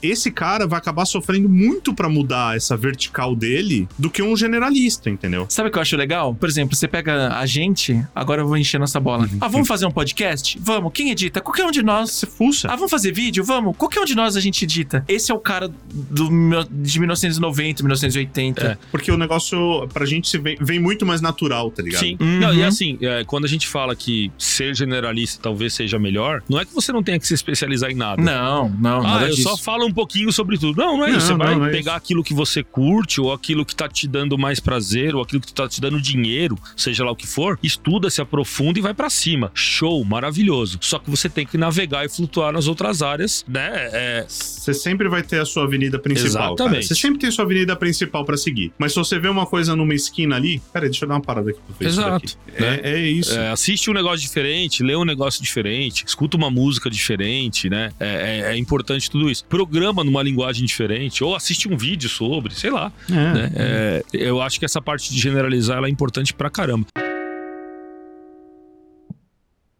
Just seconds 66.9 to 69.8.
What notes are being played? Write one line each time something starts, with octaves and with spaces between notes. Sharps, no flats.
D#4 F#4 C#5